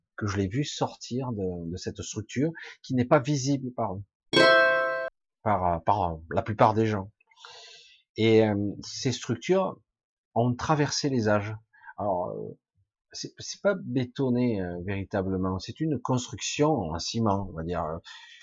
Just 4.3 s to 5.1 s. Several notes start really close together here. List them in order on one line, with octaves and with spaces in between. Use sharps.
C#6 C5 E5 C6